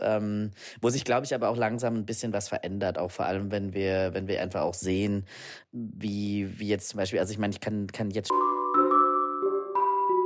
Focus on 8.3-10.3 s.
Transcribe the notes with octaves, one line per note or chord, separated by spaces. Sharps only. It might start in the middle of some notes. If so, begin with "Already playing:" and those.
Already playing: D4 F#4 B4 D5 B5 C6
D6
D4 F#4 C5 E6
D6
G4 D5
B5
F#4